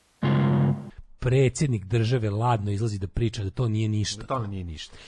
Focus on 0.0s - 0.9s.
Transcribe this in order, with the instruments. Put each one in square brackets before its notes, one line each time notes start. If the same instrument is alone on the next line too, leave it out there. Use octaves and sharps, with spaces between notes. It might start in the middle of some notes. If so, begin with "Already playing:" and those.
[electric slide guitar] G2 C#3 G#3 B3 F4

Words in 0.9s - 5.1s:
predsjednik države ladno izlazi da priča da to nije ništa. To nije ništa.